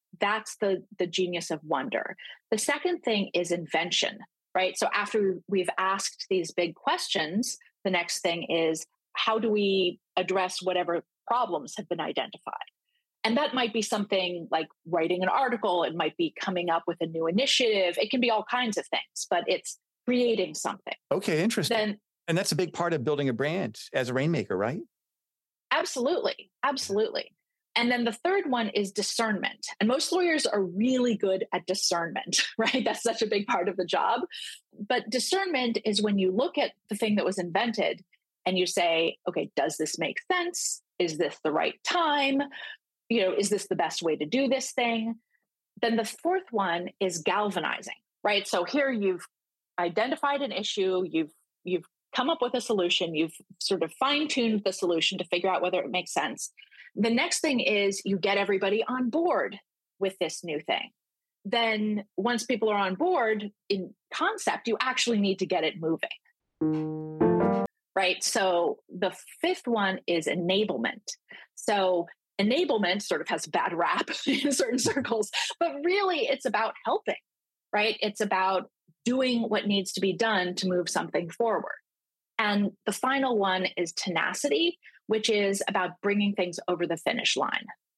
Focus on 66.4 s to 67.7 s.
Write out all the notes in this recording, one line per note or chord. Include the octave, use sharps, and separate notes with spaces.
D#3
F3 A3
G3 A#3